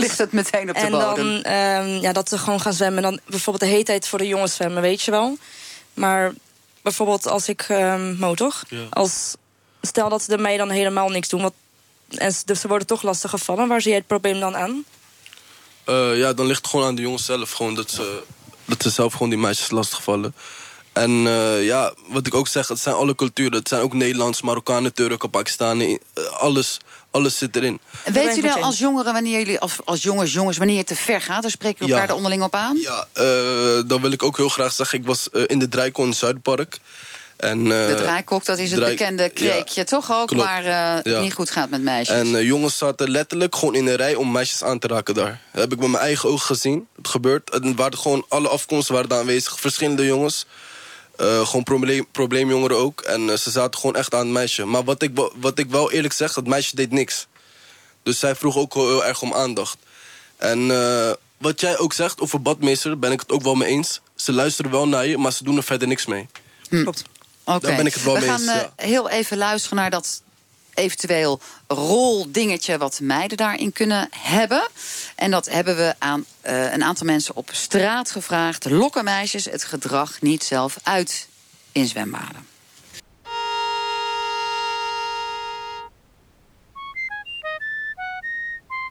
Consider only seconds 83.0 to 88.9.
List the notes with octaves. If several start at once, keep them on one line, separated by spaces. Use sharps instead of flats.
G#4 A#4
C#6
C7
G#5
F7
D#5
A6
F#5
A#6
C6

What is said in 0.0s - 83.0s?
ligt het meteen op de en bodem. dan ehm, ja, dat ze gewoon gaan zwemmen. Dan bijvoorbeeld de heetheid voor de jongens zwemmen, weet je wel. Maar bijvoorbeeld als ik ehm mo, toch? Ja. Als, stel dat de meiden dan helemaal niks doen. Wat, en ze- dus ze worden toch lastig gevallen. Waar zie jij het probleem dan aan? Eh, ja, dan ligt het gewoon aan de jongens zelf. Gewoon dat, ze, dat ze zelf gewoon die meisjes lastigvallen. En eh, ja, wat ik ook zeg, het zijn alle culturen. Het zijn ook Nederlands, Marokkanen, Turken, Pakistanen. eh, alles, alles zit erin. Weet u nou als jongeren, wanneer jullie, als, als jongens, jongens, wanneer het te ver gaat, dan spreken we Ja. elkaar er onderling op aan? Ja, eh, dan wil ik ook heel graag zeggen, ik was in de Draaikon in Zuidpark. En, eh, de draaikok, dat is het draai- bekende kreekje, toch ook? Klopt. Waar eh, het Ja. niet goed gaat met meisjes. En eh, jongens zaten letterlijk gewoon in een rij om meisjes aan te raken daar. Dat heb ik met mijn eigen ogen gezien. Het gebeurt. En waren gewoon alle afkomsten waren daar aanwezig. Verschillende jongens. Eh, gewoon probleem, probleemjongeren ook. En ze zaten gewoon echt aan het meisje. Maar wat ik, wel- wat ik wel eerlijk zeg, dat meisje deed niks. Dus zij vroeg ook wel heel erg om aandacht. En eh, wat jij ook zegt over badmeester, ben ik het ook wel mee eens. Ze luisteren wel naar je, maar ze doen er verder niks mee. Klopt. Oké. Daar ben ik het wel We mee gaan eh, ja. heel even luisteren naar dat eventueel roldingetje wat meiden daarin kunnen hebben. En dat hebben we aan eh, een aantal mensen op straat gevraagd. Lokken meisjes het gedrag niet zelf uit in zwembaden.